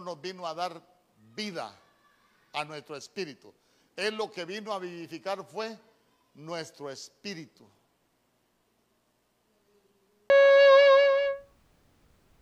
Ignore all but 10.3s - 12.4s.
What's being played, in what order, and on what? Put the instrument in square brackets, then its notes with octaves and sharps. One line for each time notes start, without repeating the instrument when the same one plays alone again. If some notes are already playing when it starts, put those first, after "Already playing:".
Already playing: [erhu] C#5